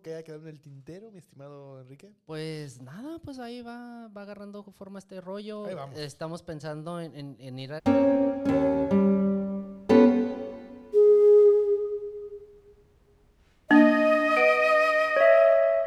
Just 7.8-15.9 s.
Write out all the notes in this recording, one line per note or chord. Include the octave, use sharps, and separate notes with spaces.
A#3 C4 C#4
D#2 C#4
G3
B3 C#4 F4 G4 A4
G#4
A#3 D4 D#5
B4 F#5 D7
C#5 E5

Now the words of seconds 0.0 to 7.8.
que haya quedado en el tintero, mi estimado Enrique? Pues nada, pues ahí va, va agarrando forma este rollo. Ahí vamos. Estamos pensando en, en- en ir